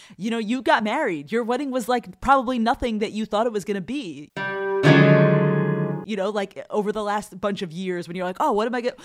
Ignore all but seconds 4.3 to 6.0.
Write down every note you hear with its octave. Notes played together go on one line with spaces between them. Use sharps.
G3
D3 D#3 F3 F#3 G#3 C#4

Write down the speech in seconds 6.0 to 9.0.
You know, like over the last bunch of years, when you're like, oh, what am I going?